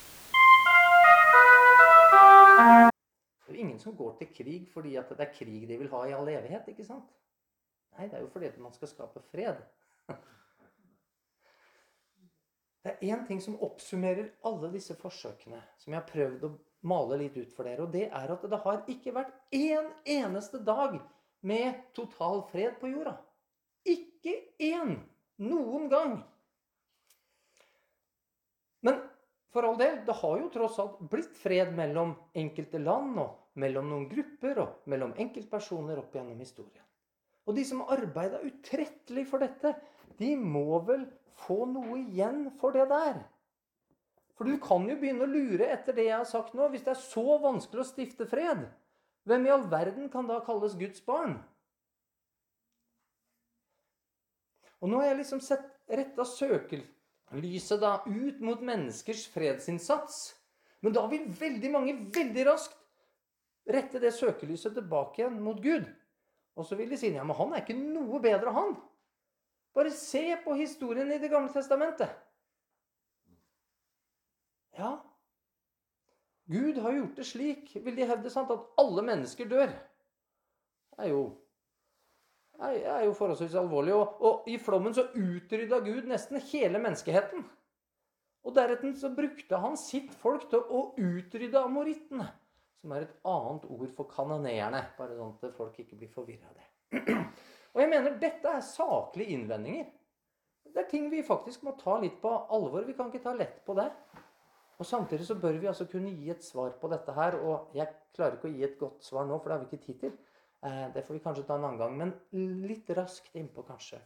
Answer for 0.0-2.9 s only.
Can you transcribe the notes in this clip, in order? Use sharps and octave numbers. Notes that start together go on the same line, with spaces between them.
C6
F5
D#5
B4
E5
G4
A#3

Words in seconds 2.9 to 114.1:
Det er jo ingen som går til krig fordi at det er krig de vil ha i all evighet. ikke sant? Nei, det er jo fordi man skal skape fred. Det er én ting som oppsummerer alle disse forsøkene, som jeg har prøvd å male litt ut for dere. Og det er at det har ikke vært én eneste dag med total fred på jorda. Ikke én! Noen gang. Men for all del, det har jo tross alt blitt fred mellom enkelte land og mellom noen grupper og mellom enkeltpersoner opp gjennom historien. Og de som arbeida utrettelig for dette, de må vel få noe igjen for det der. For du kan jo begynne å lure etter det jeg har sagt nå. Hvis det er så vanskelig å stifte fred, hvem i all verden kan da kalles Guds barn? Og nå har jeg liksom sett retta søkelyset da ut mot menneskers fredsinnsats. Men da vil veldig mange veldig raskt rette det søkelyset tilbake igjen mot Gud. Og så vil de si ja, men han er ikke noe bedre, han. Bare se på historien i Det gamle testamentet. Ja, Gud har gjort det slik, vil de hevde, sant, at alle mennesker dør. Det er jo er, jo forholdsvis alvorlig. Og, og, i flommen så utrydda Gud nesten hele menneskeheten. Og deretter så brukte han sitt folk til å utrydde amorittene. Som er et annet ord for kanoneerne. Bare sånn at folk ikke blir forvirra av det. Og jeg mener dette er saklige innvendinger. Det er ting vi faktisk må ta litt på alvor. Vi kan ikke ta lett på det. Og Samtidig så bør vi altså kunne gi et svar på dette her. Og jeg klarer ikke å gi et godt svar nå, for det har vi ikke tid til. Eh, det får vi kanskje ta en annen gang, men litt raskt innpå, kanskje.